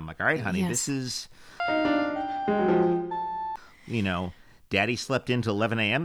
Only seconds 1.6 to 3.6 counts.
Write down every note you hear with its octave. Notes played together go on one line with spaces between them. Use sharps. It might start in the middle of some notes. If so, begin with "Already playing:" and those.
Already playing: F5
D#4
D4
G5
G#3
F#3
F3
A5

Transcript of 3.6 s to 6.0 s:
you know. Daddy slept into 11 a.m.